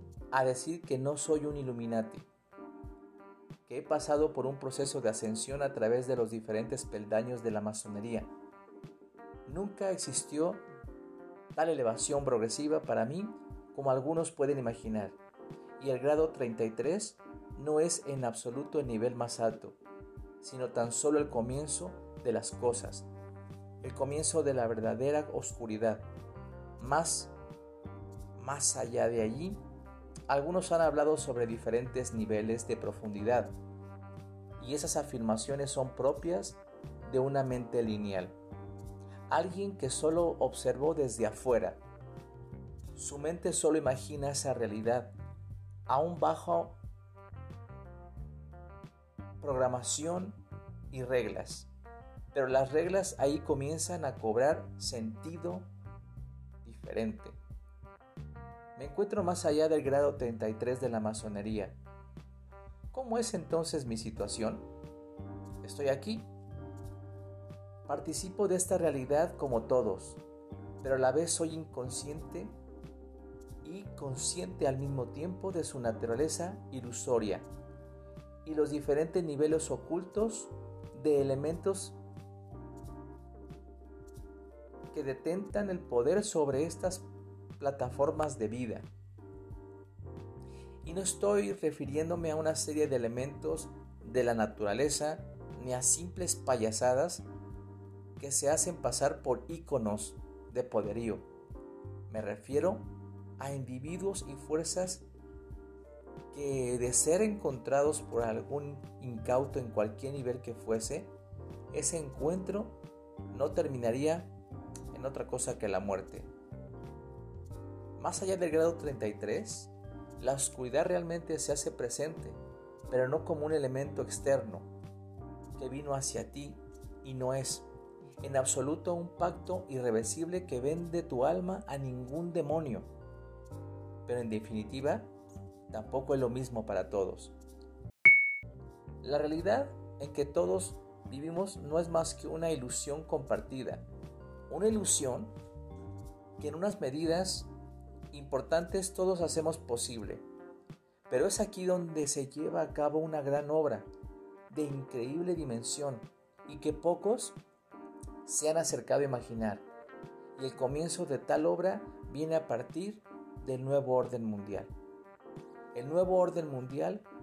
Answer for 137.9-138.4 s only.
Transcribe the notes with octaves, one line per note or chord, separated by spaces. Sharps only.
C#7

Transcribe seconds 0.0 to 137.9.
a decir que no soy un Illuminati que he pasado por un proceso de ascensión a través de los diferentes peldaños de la masonería. Nunca existió tal elevación progresiva para mí como algunos pueden imaginar, y el grado 33 no es en absoluto el nivel más alto, sino tan solo el comienzo de las cosas, el comienzo de la verdadera oscuridad. Más, más allá de allí, algunos han hablado sobre diferentes niveles de profundidad y esas afirmaciones son propias de una mente lineal. Alguien que solo observó desde afuera. Su mente solo imagina esa realidad, aún bajo programación y reglas. Pero las reglas ahí comienzan a cobrar sentido diferente. Me encuentro más allá del grado 33 de la masonería. ¿Cómo es entonces mi situación? Estoy aquí. Participo de esta realidad como todos, pero a la vez soy inconsciente y consciente al mismo tiempo de su naturaleza ilusoria y los diferentes niveles ocultos de elementos que detentan el poder sobre estas plataformas de vida. Y no estoy refiriéndome a una serie de elementos de la naturaleza ni a simples payasadas que se hacen pasar por íconos de poderío. Me refiero a individuos y fuerzas que de ser encontrados por algún incauto en cualquier nivel que fuese, ese encuentro no terminaría en otra cosa que la muerte. Más allá del grado 33, la oscuridad realmente se hace presente, pero no como un elemento externo que vino hacia ti y no es en absoluto un pacto irreversible que vende tu alma a ningún demonio. Pero en definitiva, tampoco es lo mismo para todos.